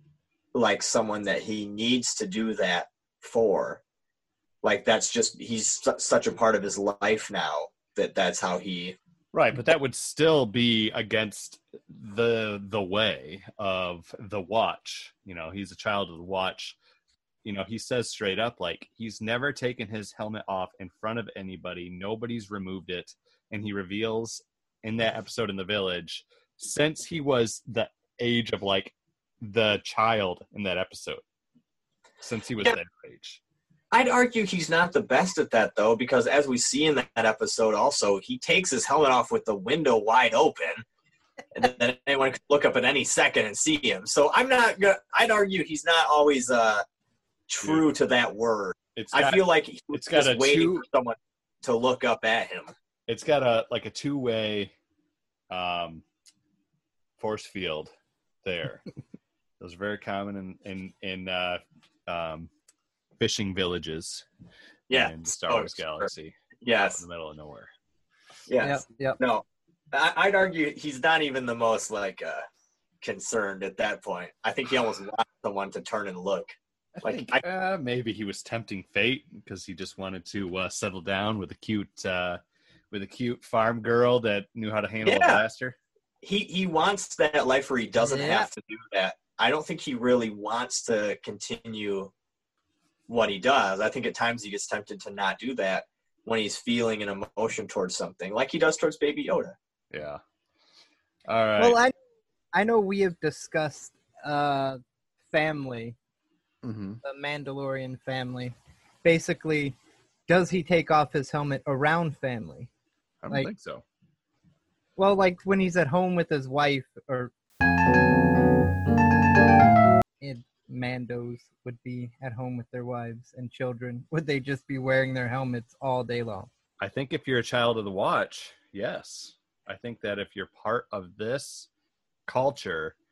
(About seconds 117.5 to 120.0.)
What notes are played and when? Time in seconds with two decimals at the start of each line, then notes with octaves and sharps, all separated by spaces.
117.60 F2 G#5
117.78 A5
117.86 D3 F#3 B3
117.94 G#5
118.11 F2
118.35 D3 F#3 B3
118.60 F#2
118.86 D3 G3 A#3
118.98 A5
119.11 F#2 G#5
119.22 A5
119.35 D3 G3 A#3 G#5
119.48 G5
119.60 A2 F5
119.76 E5
119.85 F#3